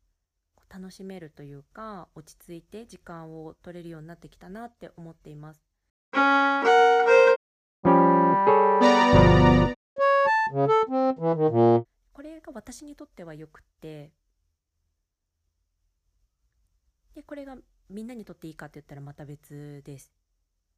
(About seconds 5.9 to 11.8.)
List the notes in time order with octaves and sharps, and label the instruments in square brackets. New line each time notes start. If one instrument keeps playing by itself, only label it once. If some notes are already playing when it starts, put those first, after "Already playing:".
[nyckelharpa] C#4
A#4 F#5
A#4 C5
[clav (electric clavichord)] F3 C#4 G4 [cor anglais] G3
[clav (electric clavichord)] G#4 A4 C#5
[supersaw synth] B3 D5 A#5
[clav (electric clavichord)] G1 B2 F3
[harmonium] C#5
A5
C#3
A4
C4
E3
D#3
A#2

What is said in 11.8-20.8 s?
これが私にとってはよくってでこれがみんなにとっていいかって言ったらまた別です。